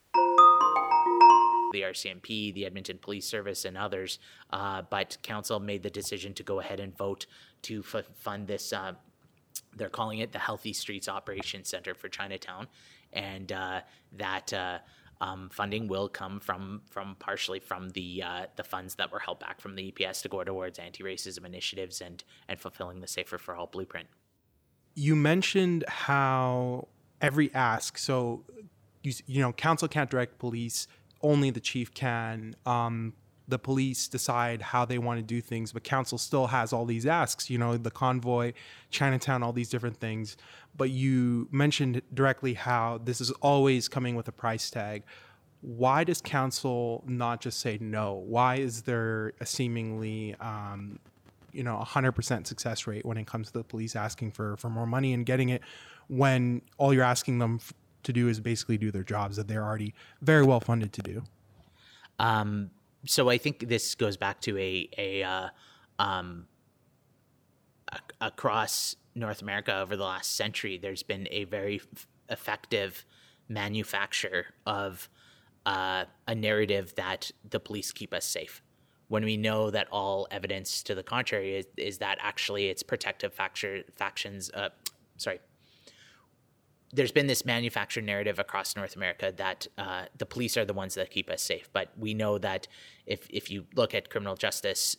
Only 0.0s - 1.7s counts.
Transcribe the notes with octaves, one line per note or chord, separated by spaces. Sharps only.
F4 C5 A#5
D#6
D#4 A#4 C6
G5
A#5
F4 A#4
A#5
C6
F4